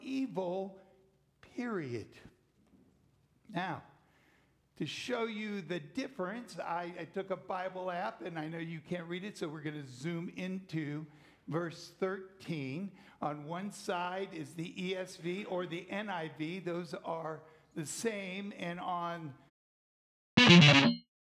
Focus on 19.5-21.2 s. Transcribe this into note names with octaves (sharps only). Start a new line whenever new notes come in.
B3
F3
D3
C#3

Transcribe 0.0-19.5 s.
evil, period. Now, to show you the difference, I, I, took a Bible app, and I know you can't read it, so we're going to zoom into verse 13. On one side is the ESV or the NIV, those are the same. And on